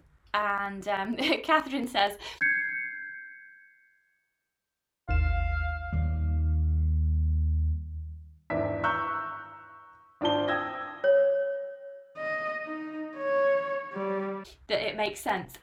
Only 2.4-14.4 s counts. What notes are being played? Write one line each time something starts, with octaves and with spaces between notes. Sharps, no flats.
G6 G#6 C7 C#7
G#1 D#2 F5 E7
D#2 G3
E2 G#2 D#3 D4 E5 B6
A#5 C#6 E6 F#6 G6
G#1 D4 F4 C5 A5 G7
G5 D#6 E6 G#6 A#6
C#5
D#5
D#4
C#5
G3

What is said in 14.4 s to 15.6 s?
that it makes sense.